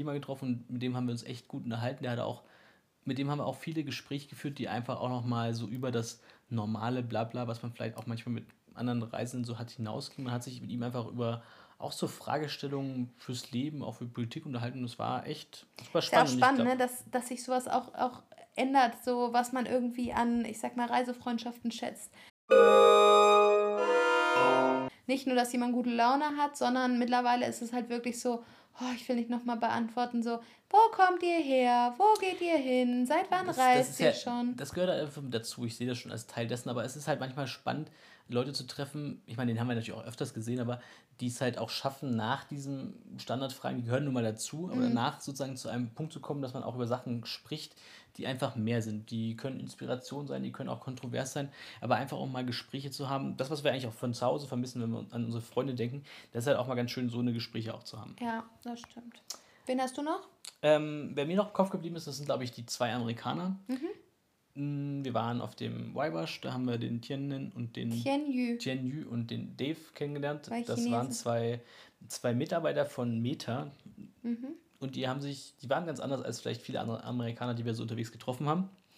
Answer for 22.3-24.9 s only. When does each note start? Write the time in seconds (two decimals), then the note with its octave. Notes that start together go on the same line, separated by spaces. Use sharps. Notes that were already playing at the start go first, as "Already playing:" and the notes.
22.51 G#3 A#4 C5 D6 D#6
23.78 D#4 F4 B4
24.36 C3 B5